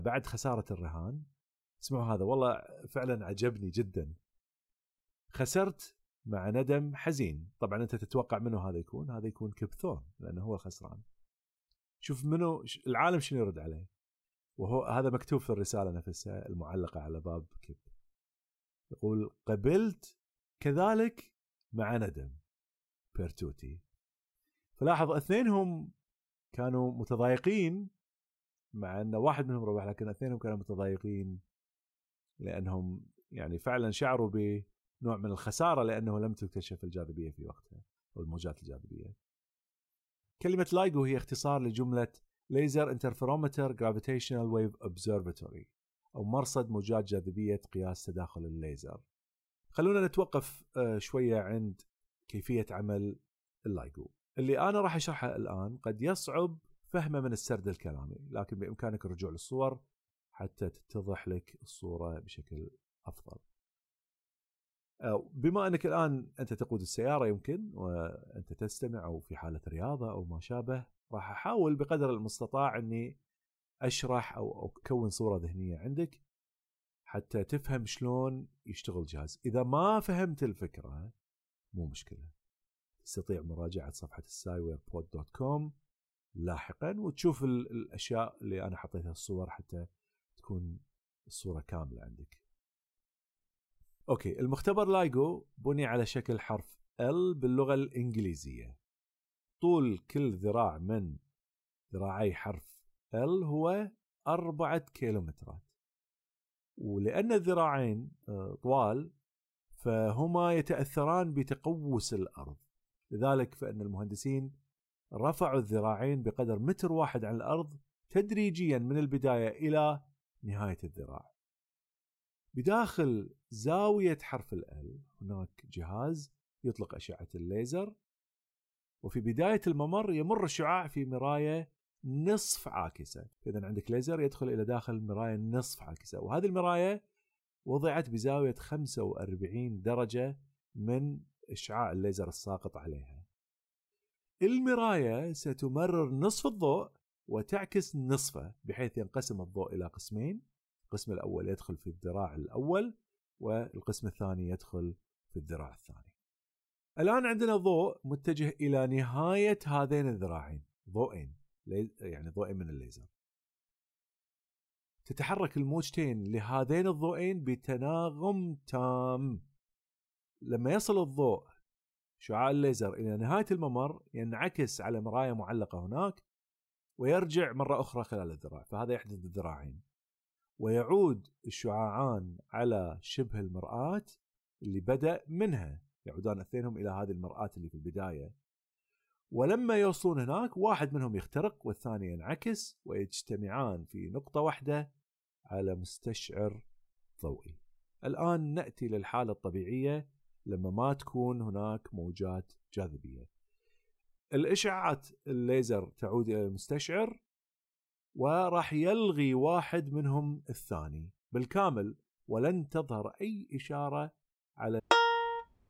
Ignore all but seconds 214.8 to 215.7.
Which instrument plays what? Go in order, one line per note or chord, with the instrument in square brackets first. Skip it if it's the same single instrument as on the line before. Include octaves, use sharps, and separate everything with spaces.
[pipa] A#4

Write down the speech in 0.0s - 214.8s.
بعد خسارة الرهان. اسمعوا هذا والله فعلا عجبني جدا. خسرت مع ندم حزين. طبعا أنت تتوقع منه هذا يكون؟ هذا يكون كبثون لأنه هو الخسران. شوف منو العالم شنو يرد عليه؟ وهو هذا مكتوب في الرسالة نفسها المعلقة على باب كب يقول قبلت كذلك مع ندم بيرتوتي فلاحظ اثنينهم كانوا متضايقين مع أن واحد منهم ربح لكن اثنينهم كانوا متضايقين لأنهم يعني فعلا شعروا بنوع من الخسارة لأنه لم تكتشف الجاذبية في وقتها أو الموجات الجاذبية. كلمة لايجو هي اختصار لجملة laser interferometer gravitational wave observatory أو مرصد موجات جاذبية قياس تداخل الليزر. خلونا نتوقف آه، شوية عند كيفية عمل اللايجو. اللي أنا راح أشرحه الآن قد يصعب فهمه من السرد الكلامي لكن بإمكانك الرجوع للصور حتى تتضح لك الصورة بشكل أفضل. بما أنك الآن أنت تقود السيارة يمكن وأنت تستمع أو في حالة رياضة أو ما شابه راح أحاول بقدر المستطاع إني أشرح أو أكون صورة ذهنية عندك حتى تفهم شلون يشتغل الجهاز إذا ما فهمت الفكرة مو مشكلة تستطيع مراجعة صفحة السايوير dot com لاحقا وتشوف الأشياء اللي أنا حطيتها الصور حتى تكون الصورة كاملة عندك. okay المختبر لايجو بني على شكل حرف L باللغة الإنجليزية. طول كل ذراع من ذراعي حرف L هو أربعة كيلومترات. ولأن الذراعين آه، طوال فهما يتأثران بتقوس الأرض. لذلك فإن المهندسين رفعوا الذراعين بقدر متر واحد عن الأرض تدريجيا من البداية إلى نهاية الذراع. بداخل زاوية حرف ال هناك جهاز يطلق أشعة الليزر وفي بداية الممر يمر الشعاع في مراية نصف عاكسة. اذا عندك ليزر يدخل إلى داخل المرايه نصف عاكسة. وهذه المرايه وضعت بزاوية 45 درجة من إشعاع الليزر الساقط عليها. المرايه ستمرر نصف الضوء وتعكس نصفه بحيث ينقسم الضوء إلى قسمين. القسم الأول يدخل في الذراع الأول والقسم الثاني يدخل في الذراع الثاني. الآن عندنا ضوء متجه إلى نهاية هذين الذراعين. ضوئين. يعني ضوئين من الليزر. تتحرك الموجتين لهذين الضوئين بتناغم تام. لما يصل الضوء شعاع الليزر إلى نهاية الممر ينعكس على مرايه معلقة هناك ويرجع مرة أخرى خلال الذراع. فهذا يحدث بالذراعين ويعود الشعاعان على شبه المرآة اللي بدأ منها. يعودان اثنينهم إلى هذه المرآة اللي في البداية ولما يوصلون هناك واحد منهم يخترق والثاني ينعكس ويجتمعان في نقطة واحدة على مستشعر ضوئي. الآن نأتي للحالة الطبيعية لما ما تكون هناك موجات جاذبية. الإشعاعات الليزر تعود إلى المستشعر وراح يلغي واحد منهم الثاني بالكامل ولن تظهر أي إشارة على